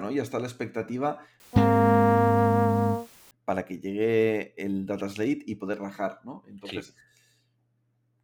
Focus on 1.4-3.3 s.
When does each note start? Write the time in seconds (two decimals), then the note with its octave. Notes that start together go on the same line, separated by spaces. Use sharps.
1.56 G#2 G#3 A#3 C4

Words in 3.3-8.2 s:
para que llegue el Data Slate y poder rajar, ¿no? Entonces.